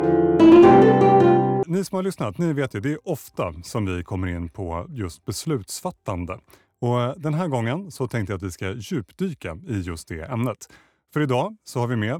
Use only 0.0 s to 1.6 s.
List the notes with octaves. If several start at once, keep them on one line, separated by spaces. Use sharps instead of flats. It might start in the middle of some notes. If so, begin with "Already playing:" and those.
Already playing: E2 D3 F3
E4
F4
C3 G3 B3 D4 G4
A4
G4
F4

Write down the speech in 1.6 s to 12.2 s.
Ni som har lyssnat ni vet ju det är ofta som vi kommer in på just beslutsfattande. Och Den här gången så tänkte jag att vi ska djupdyka i just det ämnet. För idag så har vi med